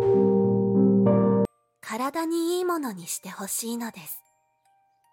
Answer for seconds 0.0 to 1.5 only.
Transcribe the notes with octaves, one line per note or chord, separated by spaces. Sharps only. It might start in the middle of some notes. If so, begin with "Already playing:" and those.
Already playing: A#2 G4 A#4
G3 C4
A#2
G3 C4
A#2 A#4 D5